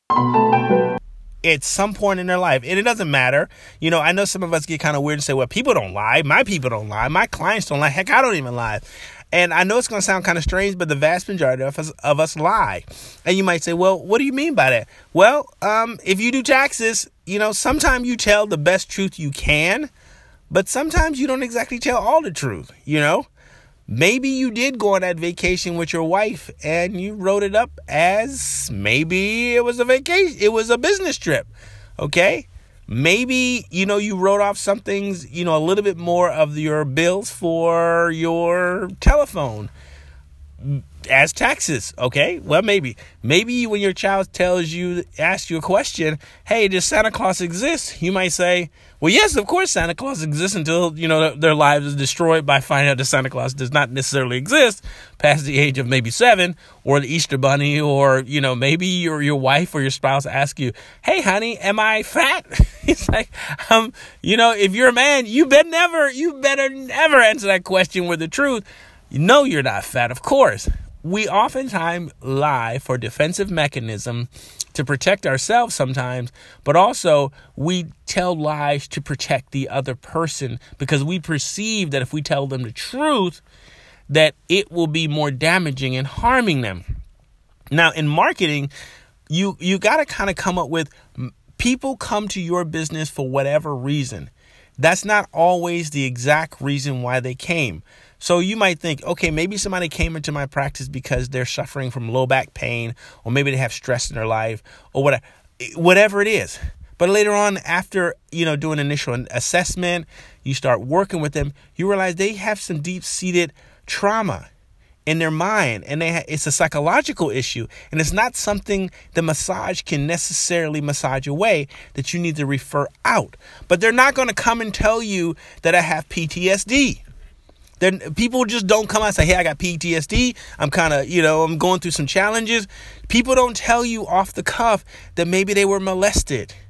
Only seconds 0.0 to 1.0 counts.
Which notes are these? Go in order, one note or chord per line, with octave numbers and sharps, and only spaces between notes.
C6
B2 B5
A3 A5
B2 G5
F#3 B4